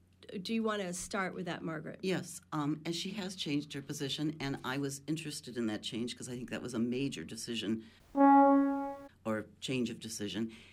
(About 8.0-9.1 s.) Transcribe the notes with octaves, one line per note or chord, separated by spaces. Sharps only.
C#4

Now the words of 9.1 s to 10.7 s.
or change of decision.